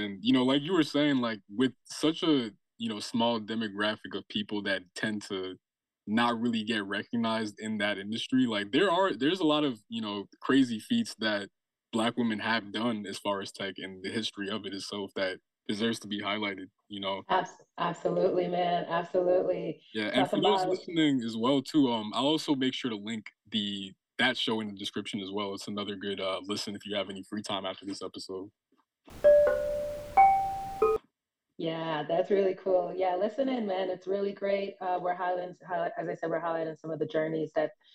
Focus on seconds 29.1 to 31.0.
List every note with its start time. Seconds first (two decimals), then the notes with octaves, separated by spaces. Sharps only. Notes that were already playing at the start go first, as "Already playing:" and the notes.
29.24 D5
29.47 C5
30.17 G5
30.82 A4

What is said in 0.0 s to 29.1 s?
And you know like you were saying like with such a you know small demographic of people that tend to not really get recognized in that industry. Like there are there's a lot of, you know, crazy feats that black women have done as far as tech and the history of it itself that deserves to be highlighted, you know. Absolutely, man. Absolutely. Yeah, and for those listening as well too, um I'll also make sure to link the that show in the description as well. It's another good uh listen if you have any free time after this episode.